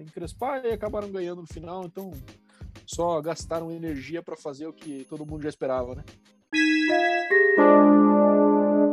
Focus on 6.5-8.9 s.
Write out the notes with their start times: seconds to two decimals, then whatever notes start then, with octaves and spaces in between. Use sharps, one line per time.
6.53 D#4 G#6 B6 D#7 E7
6.88 F4 D#5 F5
7.30 G4 G#4 A#6
7.57 G#3 D4 F4 C5 D6